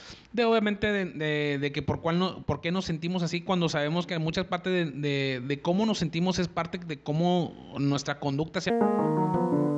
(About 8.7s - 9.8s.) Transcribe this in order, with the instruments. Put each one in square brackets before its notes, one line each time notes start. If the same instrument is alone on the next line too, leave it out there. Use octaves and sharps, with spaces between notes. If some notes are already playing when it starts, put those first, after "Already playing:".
Already playing: [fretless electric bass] A#3
[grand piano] G#3
D#3
F#3
[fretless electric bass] F3 [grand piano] B3
[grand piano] D3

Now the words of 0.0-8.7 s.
de obviamente de, de- que por cuál no, por qué nos sentimos así cuando sabemos que muchas partes de, de- cómo nos sentimos es parte de cómo nuestra conducta se